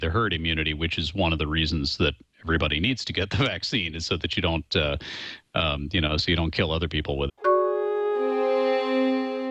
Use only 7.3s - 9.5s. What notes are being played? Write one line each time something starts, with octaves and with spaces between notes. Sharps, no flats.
F#4 G#4 D5 C#6
C4